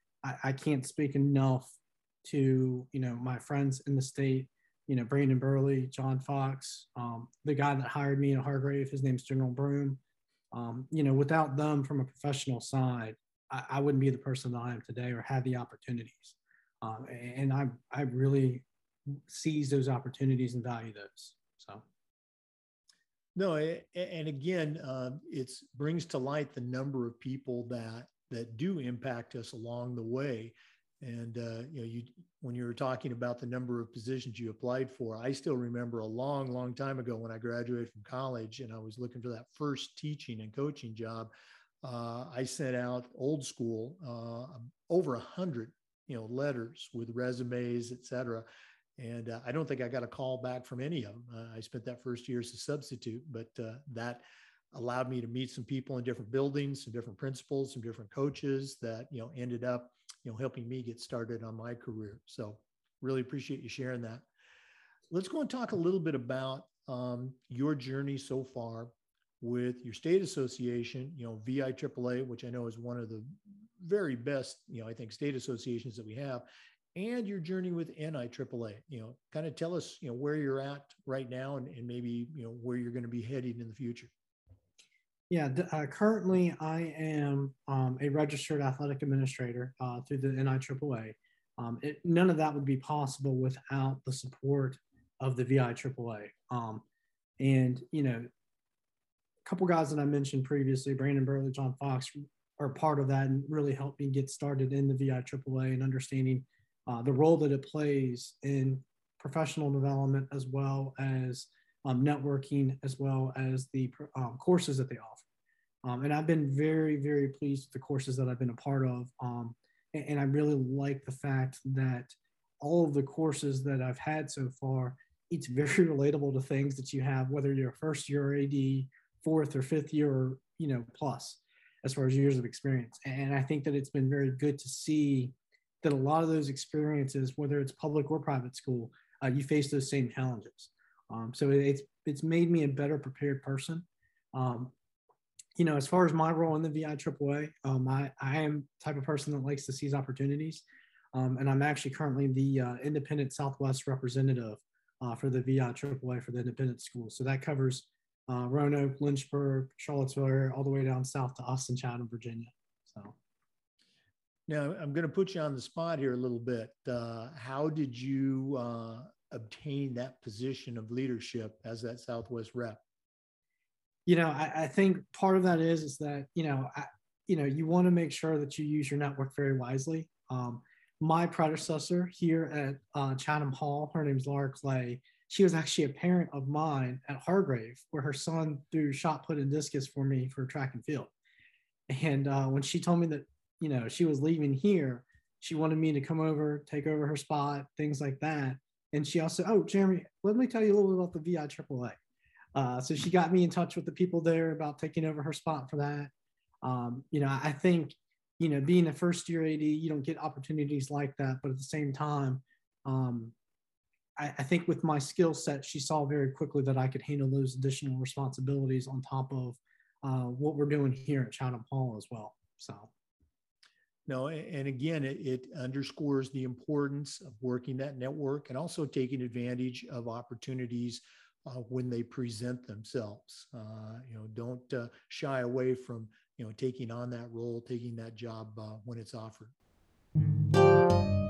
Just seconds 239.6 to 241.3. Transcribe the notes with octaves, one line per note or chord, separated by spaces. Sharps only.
G#2 D3 D#3
F3 G4 D5 G5
F#1 G2 D#5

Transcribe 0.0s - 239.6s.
I, I can't speak enough to, you know, my friends in the state, you know, Brandon Burley, John Fox, um, the guy that hired me in Hargrave, his name's General Broom. Um, you know, without them from a professional side, I, I, wouldn't be the person that I am today or have the opportunities. Um, and I, I really seize those opportunities and value those. So. No, and again, uh, it brings to light the number of people that that do impact us along the way. And uh, you know, you when you were talking about the number of positions you applied for, I still remember a long, long time ago when I graduated from college and I was looking for that first teaching and coaching job. Uh, I sent out old school uh, over a hundred, you know, letters with resumes, et cetera. And uh, I don't think I got a call back from any of them. Uh, I spent that first year as a substitute, but uh, that allowed me to meet some people in different buildings, some different principals, some different coaches that you know ended up you know helping me get started on my career. So really appreciate you sharing that. Let's go and talk a little bit about um, your journey so far with your state association. You know, VI AAA, which I know is one of the very best you know I think state associations that we have, and your journey with NIAAA. You know, kind of tell us, you know, where you're at right now and, and maybe, you know, where you're going to be heading in the future. Yeah, uh, currently I am um, a registered athletic administrator uh, through the NIAAA. Um, it, none of that would be possible without the support of the VI AAA. Um, and, you know, a couple guys that I mentioned previously, Brandon Burley, John Fox, are part of that and really helped me get started in the VI AAA and understanding uh, the role that it plays in professional development as well as um, networking as well as the um, courses that they offer. Um, and I've been very, very pleased with the courses that I've been a part of. Um, and, and, I really like the fact that all of the courses that I've had so far, it's very relatable to things that you have, whether you're a first year AD, fourth or fifth year, you know, plus as far as years of experience. And I think that it's been very good to see that a lot of those experiences, whether it's public or private school, uh, you face those same challenges. Um, so it's it's made me a better prepared person. Um, you know, as far as my role in the VI AAA, um, I, I am type of person that likes to seize opportunities. Um, and I'm actually currently the uh, independent Southwest representative uh, for the VI AAA for the independent schools. So that covers uh, Roanoke, Lynchburg, Charlottesville, all the way down south to Austin, Chatham, Virginia. So. Now, I'm going to put you on the spot here a little bit. Uh, how did you uh, obtain that position of leadership as that Southwest rep? You know, I, I think part of that is is that you know, I, you know, you want to make sure that you use your network very wisely. Um, my predecessor here at uh, Chatham Hall, her name's Laura Clay. She was actually a parent of mine at Hargrave, where her son threw shot put and discus for me for track and field. And uh, when she told me that you know, she was leaving here. She wanted me to come over, take over her spot, things like that. And she also, oh, Jeremy, let me tell you a little bit about the VI AAA. Uh, so she got me in touch with the people there about taking over her spot for that. Um, you know, I think, you know, being a first year AD, you don't get opportunities like that. But at the same time, um, I, I, think with my skill set, she saw very quickly that I could handle those additional responsibilities on top of uh, what we're doing here at Chatham Hall as well. So. No, and again, it, it, underscores the importance of working that network and also taking advantage of opportunities uh, when they present themselves. Uh, you know, don't uh, shy away from you know taking on that role, taking that job uh, when it's offered.